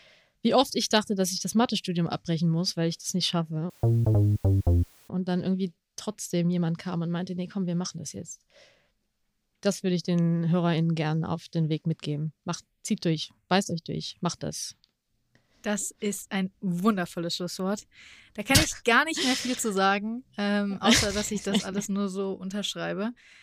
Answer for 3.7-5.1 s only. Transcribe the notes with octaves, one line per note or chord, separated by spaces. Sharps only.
A#2
A2
G#2
G2
F2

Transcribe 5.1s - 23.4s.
Und dann irgendwie trotzdem jemand kam und meinte, nee, komm, wir machen das jetzt. Das würde ich den HörerInnen gern auf den Weg mitgeben. Macht, zieht durch, beißt euch durch, macht das. Das ist ein wundervolles Schlusswort. Da kann ich gar nicht mehr viel zu sagen, ähm, außer dass ich das alles nur so unterschreibe.